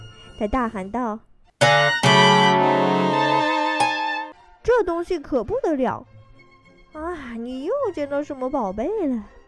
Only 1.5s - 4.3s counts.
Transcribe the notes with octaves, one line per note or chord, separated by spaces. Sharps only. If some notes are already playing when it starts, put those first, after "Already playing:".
D3 F5 G#5 A#5 F#6
C#3 F#3 A3 B5 D6 G6
D#4 C5
A5
G#5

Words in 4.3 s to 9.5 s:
：“这东西可不得了！啊，你又捡到什么宝贝了？”